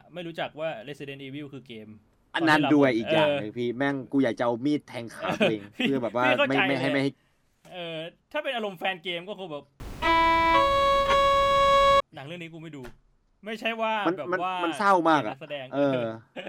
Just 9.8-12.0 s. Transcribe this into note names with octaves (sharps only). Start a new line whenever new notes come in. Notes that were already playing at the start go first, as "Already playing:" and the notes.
E4
C#5
C#5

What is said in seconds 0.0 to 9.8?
ไม่รู้จักว่า Resident Evil คือเกม อันนั้นด้วยอีกอย่างเหนึ่งพี่แม่งกูอยากจะเอามีดแทงขาตัวเองพี่เพื่อแบบว่าพี่เข้าไม่ใจไม่ให้เลยไม่ให้เออถ้าเป็นอารมณ์แฟนเกมก็คงแบบ